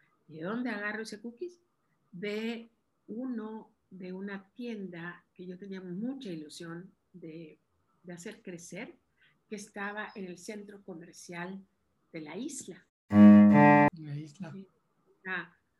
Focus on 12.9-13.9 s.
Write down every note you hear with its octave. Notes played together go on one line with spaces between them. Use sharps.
G#2
D3